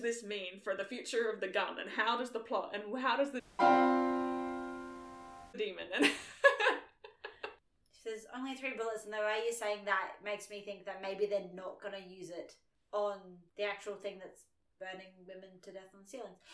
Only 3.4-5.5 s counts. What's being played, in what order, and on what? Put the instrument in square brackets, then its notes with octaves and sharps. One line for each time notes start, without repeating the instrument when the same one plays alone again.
[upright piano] C4 D4 F4 F5 G5 B5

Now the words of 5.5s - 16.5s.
demon, and there's only three bullets, and the way you're saying that makes me think that maybe they're not going to use it on the actual thing that's burning women to death on ceilings.